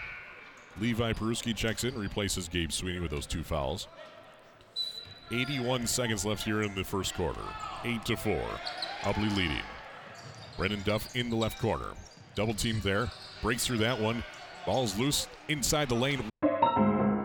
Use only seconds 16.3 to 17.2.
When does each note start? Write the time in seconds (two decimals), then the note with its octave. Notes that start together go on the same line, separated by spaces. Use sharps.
16.42 D4 C5 C#5 D#5 E5
16.62 A#5 E6
16.76 D2 G#2 C5
16.99 G#1 C#2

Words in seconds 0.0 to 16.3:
Levi Peruski checks in, replaces Gabe Sweeney with those two fouls. 81 seconds left here in the first quarter. 8 to 4. Ubly leading. Brendan Duff in the left corner. Double team there. Breaks through that one. Ball's loose inside the lane.